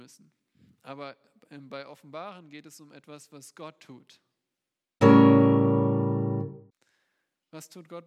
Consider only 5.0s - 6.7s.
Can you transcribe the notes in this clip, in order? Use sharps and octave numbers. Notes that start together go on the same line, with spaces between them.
A2 C#3 G3 A#4 C#5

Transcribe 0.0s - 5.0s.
müssen. Aber bei Offenbaren geht es um etwas, was Gott tut.